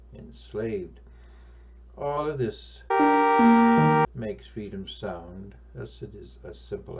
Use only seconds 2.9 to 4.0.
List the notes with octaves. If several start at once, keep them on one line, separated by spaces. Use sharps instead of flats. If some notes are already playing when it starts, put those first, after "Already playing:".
Already playing: G4 A#4
D4
A#3
D#3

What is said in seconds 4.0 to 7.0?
makes freedom sound as it is a simple